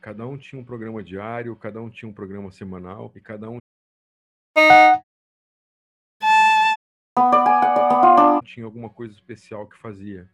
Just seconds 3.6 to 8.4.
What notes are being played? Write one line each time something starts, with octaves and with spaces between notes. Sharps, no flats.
D#4
F#5
A5
B3
D5
G#5
F#5
D5
B3
F4
D4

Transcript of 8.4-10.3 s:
tinha alguma coisa especial que fazia.